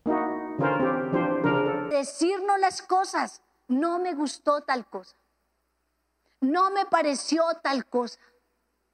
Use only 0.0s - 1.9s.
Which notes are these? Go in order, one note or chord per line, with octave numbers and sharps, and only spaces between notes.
A#3 D#4 E4 F#4
D3 E3 C#4 F4 A#4 C5
C4 G4
E3 F3 D4 G4 C5
C#3 F3 D4 A#4
A4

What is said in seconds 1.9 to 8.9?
decirnos las cosas. No me gustó tal cosa. No me pareció tal cosa.